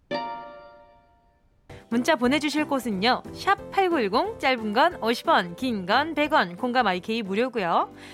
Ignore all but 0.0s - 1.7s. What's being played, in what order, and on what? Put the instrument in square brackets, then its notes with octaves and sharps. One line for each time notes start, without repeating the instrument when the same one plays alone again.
[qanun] D5 F5 A#5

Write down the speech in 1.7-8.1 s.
문자 보내주실 곳은요, 샵 8910, 짧은 건 50원, 긴 건 100원, 공감 IK 무료고요